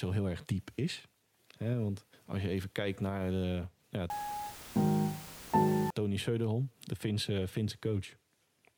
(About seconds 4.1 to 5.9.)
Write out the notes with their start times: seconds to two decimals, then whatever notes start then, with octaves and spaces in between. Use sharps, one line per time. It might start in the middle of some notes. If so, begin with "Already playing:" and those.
Already playing: G#5
4.76 G#2 D#3 F#3
5.53 G#2 D#3 F#3 A5